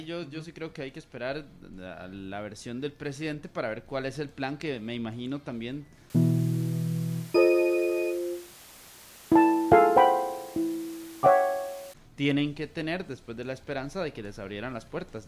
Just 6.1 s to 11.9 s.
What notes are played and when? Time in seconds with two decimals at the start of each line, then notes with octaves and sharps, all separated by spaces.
6.14 B2 E3
7.34 F4 A4 C5 D#5 D#7
9.32 E4 A5
9.72 F4 G#4 A4 F5 G#5
9.96 C5 F#5 G5 B5
10.56 E4
11.23 C#5 E5 F#5 G5 D6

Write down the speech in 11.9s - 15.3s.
tienen que tener después de la esperanza de que les abrieran las puertas.